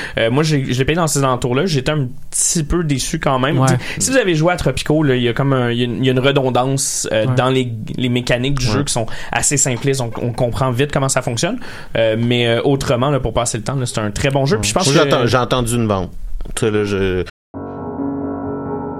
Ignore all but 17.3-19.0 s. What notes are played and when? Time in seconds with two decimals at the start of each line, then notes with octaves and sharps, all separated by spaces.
17.54 F#1
17.77 E2
17.98 C#3
18.21 F#1
18.43 F#1
18.65 E2